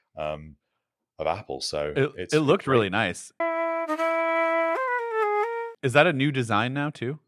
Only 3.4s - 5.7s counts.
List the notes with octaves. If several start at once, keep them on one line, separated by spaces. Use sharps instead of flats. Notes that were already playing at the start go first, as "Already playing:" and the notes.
Already playing: E4
D#4
E4
C5
B4
A#4
A4
G#4
A#4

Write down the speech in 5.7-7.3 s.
Is that a new design now too?